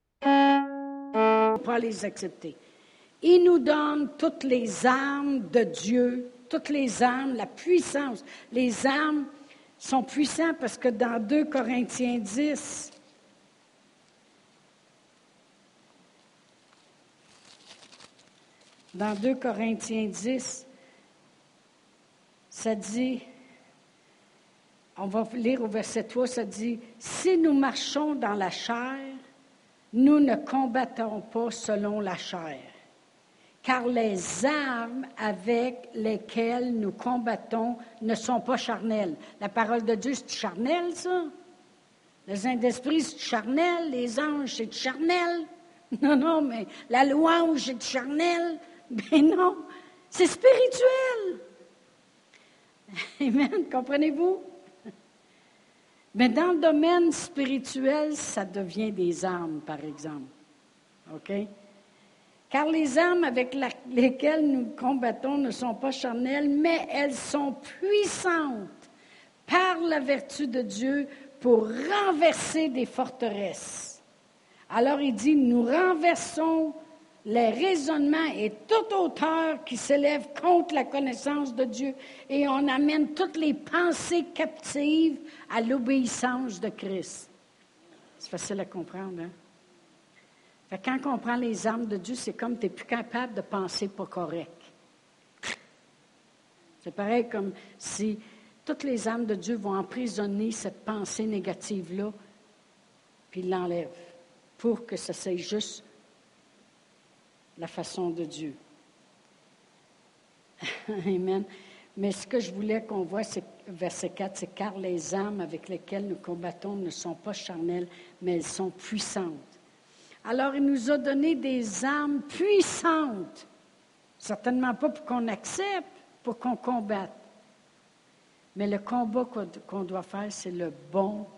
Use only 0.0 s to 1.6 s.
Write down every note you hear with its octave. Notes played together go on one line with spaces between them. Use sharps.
C#4
A3